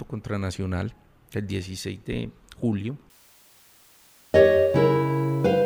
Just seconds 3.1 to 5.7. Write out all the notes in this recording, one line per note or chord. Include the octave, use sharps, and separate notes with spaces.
G4 A4 C#5 D#5
C#3 E4 A#4
B4 C5 F5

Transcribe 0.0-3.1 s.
contra Nacional, el 16 de julio.